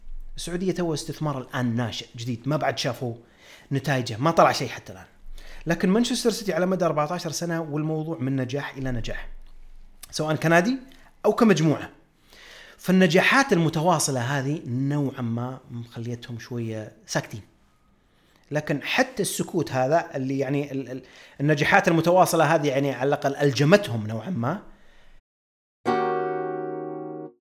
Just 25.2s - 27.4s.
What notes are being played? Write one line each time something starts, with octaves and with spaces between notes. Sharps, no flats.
D#3 A#3 C#4 F#4 G4